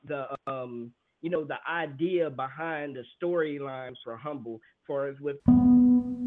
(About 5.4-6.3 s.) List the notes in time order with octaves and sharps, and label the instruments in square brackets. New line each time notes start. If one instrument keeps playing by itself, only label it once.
[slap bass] B3